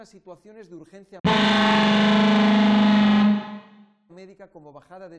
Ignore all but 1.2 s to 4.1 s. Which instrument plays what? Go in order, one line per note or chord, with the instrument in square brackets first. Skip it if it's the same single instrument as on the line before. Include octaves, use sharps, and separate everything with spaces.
[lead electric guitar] G#3 A4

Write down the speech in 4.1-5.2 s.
médica como bajada de